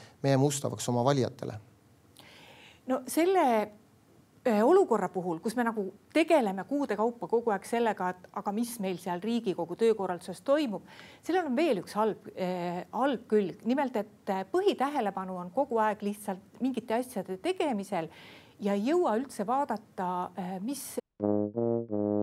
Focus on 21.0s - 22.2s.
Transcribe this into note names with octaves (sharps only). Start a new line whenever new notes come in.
G#2
A#2
G#2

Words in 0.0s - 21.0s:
me jääme ustavaks oma valijatele. no selle olukorra puhul, kus me nagu tegeleme kuude kaupa kogu aeg sellega, et aga mis meil seal Riigikogu töökorralduses toimub, sellel on veel üks halb äh,, halb külg, nimelt et äh, põhitähelepanu on kogu aeg lihtsalt mingite asjade tegemisel ja ei jõua üldse vaadata, äh, mis,